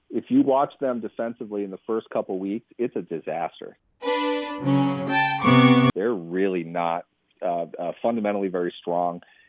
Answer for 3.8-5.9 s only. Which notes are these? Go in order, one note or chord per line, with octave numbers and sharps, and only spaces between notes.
D4 B4
C#3 F#3 C#4
G5 A5
C3 B3 C#6 D6